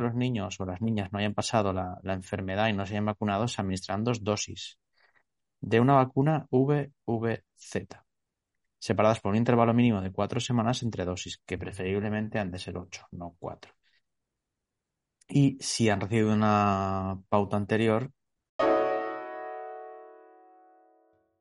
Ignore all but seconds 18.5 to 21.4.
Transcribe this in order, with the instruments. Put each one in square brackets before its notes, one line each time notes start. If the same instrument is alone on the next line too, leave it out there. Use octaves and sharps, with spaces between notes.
[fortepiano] E4 F#4 A4 C#5 D#5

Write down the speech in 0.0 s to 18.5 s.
los niños o las niñas no hayan pasado la, enfermedad y no se hayan vacunado, se administran dos dosis de una vacuna VVZ, separadas por un intervalo mínimo de cuatro semanas entre dosis, que preferiblemente han de ser ocho, no cuatro. Y si han recibido una pauta anterior,